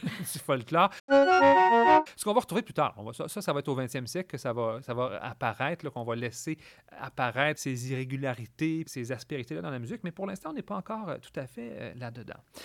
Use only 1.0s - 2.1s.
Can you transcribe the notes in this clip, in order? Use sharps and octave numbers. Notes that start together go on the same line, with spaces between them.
C#4 F#6
F#6
F#4 F6
C#4 A#5
F#4
A#3
D#4 F#4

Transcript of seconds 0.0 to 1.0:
du folklore.